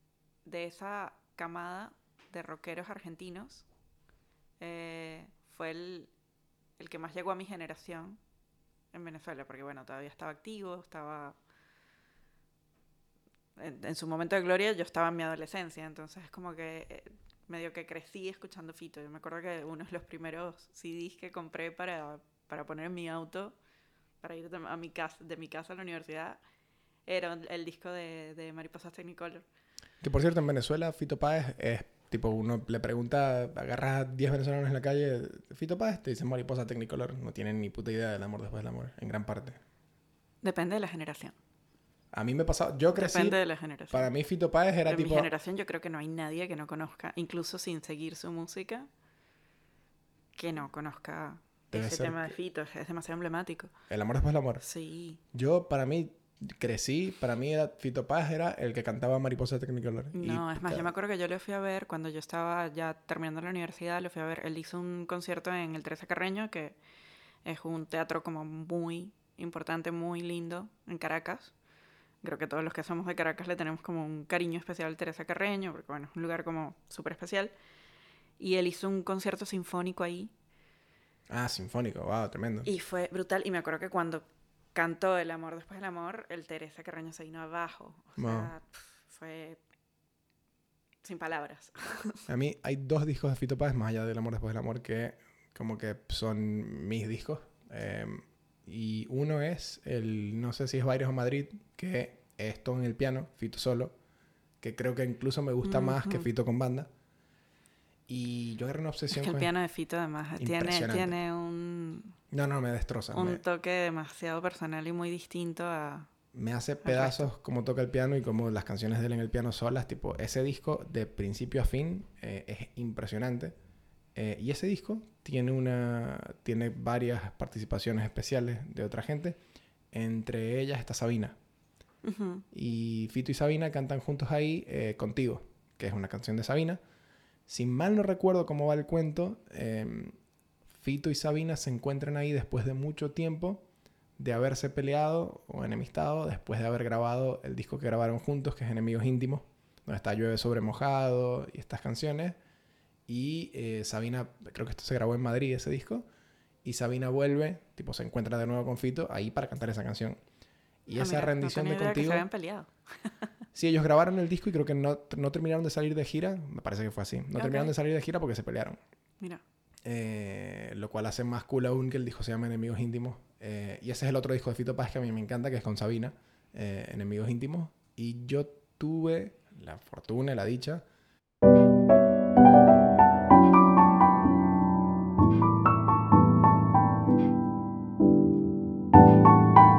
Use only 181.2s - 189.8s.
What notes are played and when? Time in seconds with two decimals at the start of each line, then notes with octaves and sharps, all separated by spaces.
181.42 B2 G3 B3 B4 D5
181.89 C#5 E5
182.36 B2 G3 B3 F#5
182.45 G5
182.53 D5 F#5
182.68 E5 G5
182.98 F#5 A5
183.30 F#3 C#4 E4 G5 B5
183.53 B5 D6
183.77 A5 C#6
184.01 G5 B5
184.25 F#3 C#4 E4
185.18 A2 E3 G3 B3 E4 A5 C#6
185.42 B5 D6
185.65 C#6 E6
185.88 A5 C#6
186.12 A2 E3 G3 B3 E4 A5 C#6
186.44 A5 C#6
186.74 G5 B5
187.06 D3 G3 B3 E4
188.00 D3 G3 B3 E4
188.93 A2 E3 G3 B3 D4 F#5 A5
189.25 A5 C#6
189.56 G5 B5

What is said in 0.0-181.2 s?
de esa camada de rockeros argentinos. Eh, fue el, el que más llegó a mi generación en Venezuela, porque bueno, todavía estaba activo, estaba en, su momento de gloria yo estaba en mi adolescencia, entonces es como que eh, medio que crecí escuchando Fito. Yo me acuerdo que uno de los primeros CDs que compré para, para poner en mi auto, para ir a mi casa, de mi casa a la universidad, era el, el disco de, de Mariposas Technicolor. Que por cierto, en Venezuela, Fito Páez es tipo, uno le pregunta, agarras a 10 venezolanos en la calle, Fito Páez, te dicen mariposa Technicolor. No tienen ni puta idea del amor después del amor, en gran parte. Depende de la generación. A mí me pasaba, yo crecí, Depende de la generación. para mí Fito Páez era en mi tipo, generación yo creo que no hay nadie que no conozca, incluso sin seguir su música, que no conozca Debe ese tema de Fito. Es demasiado emblemático. el amor después del amor. Sí. Yo, para mí, crecí, para mí era, Fito Páez era el que cantaba mariposa Technicolor. Y, No, es más, yo me acuerdo que yo le fui a ver cuando yo estaba ya terminando la universidad, le fui a ver, él hizo un concierto en el Teresa Carreño, que es un teatro como muy importante, muy lindo en Caracas. Creo que todos los que somos de Caracas le tenemos como un cariño especial al Teresa Carreño, porque bueno, es un lugar como súper especial. Y él hizo un concierto sinfónico ahí Ah, sinfónico, wow, tremendo. y fue brutal. Y me acuerdo que cuando cantó El amor después del amor, el Teresa Carreño se vino abajo. O Wow. sea, fue sin palabras. A mí hay dos discos de Fito Páez, más allá del amor después del amor, que como que son mis discos. Eh, y uno es el, no sé si es Baires o Madrid, que es todo en el piano, Fito solo, que creo que incluso me gusta más que. Fito con banda. Y yo agarré una Es obsesión que el con... piano de Fito además tiene, tiene un, No, no, me destroza. un me- toque demasiado personal y muy distinto a... me hace pedazos como toca el piano y como las canciones de él en el piano solas. Tipo, ese disco de principio a fin eh, es impresionante. Eh, y ese disco tiene una tiene varias participaciones especiales de otra gente. Entre ellas está Sabina. Y Fito y Sabina cantan juntos ahí eh, Contigo, que es una canción de Sabina. Si mal no recuerdo cómo va el cuento, eh, Fito y Sabina se encuentran ahí después de mucho tiempo de haberse peleado o enemistado, después de haber grabado el disco que grabaron juntos, que es Enemigos Íntimos, donde está Llueve sobre mojado y estas canciones. Y eh, Sabina, creo que esto se grabó en Madrid, ese disco. Y Sabina vuelve, tipo se encuentra de nuevo con Fito ahí para cantar esa canción. Y Ah, esa mira, rendición de idea que Contigo... se habían peleado. Sí, ellos grabaron el disco y creo que no, no terminaron de salir de gira. Me parece que fue así. No terminaron de salir de gira porque se pelearon. Mira. Eh, lo cual hace más cool aún que el disco se llama Enemigos Íntimos. Eh, y ese es el otro disco de Fito Paz que a mí me encanta, que es con Sabina, eh, Enemigos Íntimos. Y yo tuve la fortuna, la dicha,